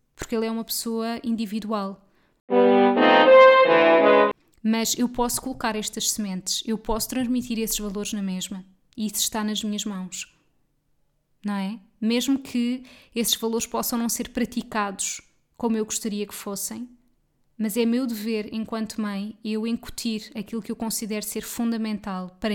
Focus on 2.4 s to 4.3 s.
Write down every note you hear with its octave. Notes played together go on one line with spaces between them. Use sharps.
G3 B3
F3 A3 B3 C4 D#4
C5
D2 E3
G#3 C#4 B4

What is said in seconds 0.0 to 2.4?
porque ele é uma pessoa individual.